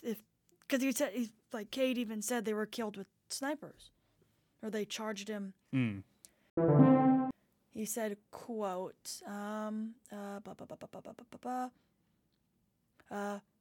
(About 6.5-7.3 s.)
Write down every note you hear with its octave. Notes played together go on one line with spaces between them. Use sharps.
E3
D3
C4